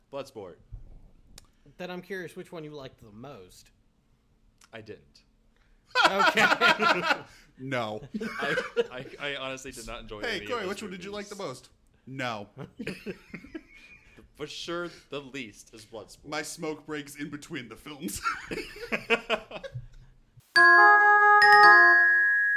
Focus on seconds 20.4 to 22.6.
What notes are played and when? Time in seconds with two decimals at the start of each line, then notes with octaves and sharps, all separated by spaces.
20.56 F4 G#6
20.77 G#4
20.99 G#4
21.20 G#4
21.42 G#4 A#6
21.52 A#6
21.63 F4 G#6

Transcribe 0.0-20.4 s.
Bloodsport. Then I'm curious which one you liked the most. I didn't. Okay. No. I, I, I honestly did not enjoy. hey, Corey, which one did you like the most? No. For sure, the least is Bloodsport. My smoke breaks in between the films.